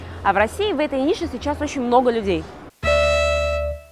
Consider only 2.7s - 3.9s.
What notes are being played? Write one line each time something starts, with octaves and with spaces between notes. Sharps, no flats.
D2 D5 E5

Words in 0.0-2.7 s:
А в России в этой нише сейчас очень много людей.